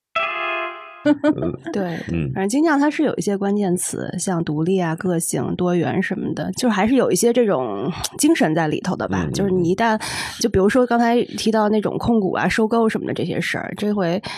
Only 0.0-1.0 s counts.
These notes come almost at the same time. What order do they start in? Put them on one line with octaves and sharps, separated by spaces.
E5 G4 G#4 F4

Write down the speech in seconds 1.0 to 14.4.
嗯对。嗯反正精酿它是有一些关键词，像独立啊、个性、多元什么的，就是还是有一些这种精神在里头的吧。嗯就是你一旦，就比如说刚才提到那种控股啊、收购什么的这些事儿，这回